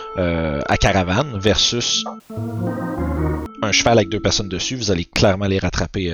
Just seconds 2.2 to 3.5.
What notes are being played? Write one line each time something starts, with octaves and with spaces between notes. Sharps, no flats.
A3
A2 A#3
F3
C4 D#4
F3
D#2 C#4 F4
D#3 D#4 F#4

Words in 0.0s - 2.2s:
euh, à caravane versus